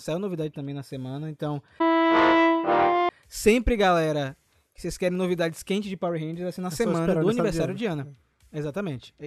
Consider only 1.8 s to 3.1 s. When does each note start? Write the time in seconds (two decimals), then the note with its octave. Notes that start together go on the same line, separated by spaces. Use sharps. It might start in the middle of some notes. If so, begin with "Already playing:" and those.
Already playing: E4
2.10 G#2 F3 A#3
2.65 G2 D#3 G3 A#3 F4